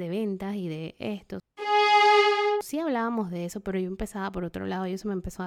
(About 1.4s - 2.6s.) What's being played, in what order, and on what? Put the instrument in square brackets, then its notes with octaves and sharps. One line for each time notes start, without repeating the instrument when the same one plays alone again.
[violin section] G#4